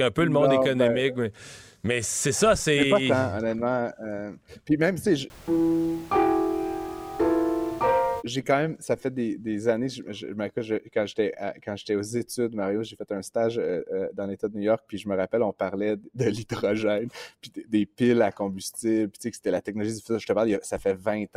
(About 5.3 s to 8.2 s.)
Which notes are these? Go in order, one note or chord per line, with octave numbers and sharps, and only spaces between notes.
E3
E4 F#4 G#4 G5 D6
E4 F4 A4 B4
A#4 C5 F5 A#5 D6